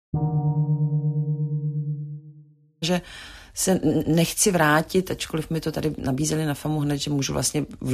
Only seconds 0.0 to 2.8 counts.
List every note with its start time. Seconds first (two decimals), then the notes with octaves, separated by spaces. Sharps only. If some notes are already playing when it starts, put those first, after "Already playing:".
0.14 D3 D#3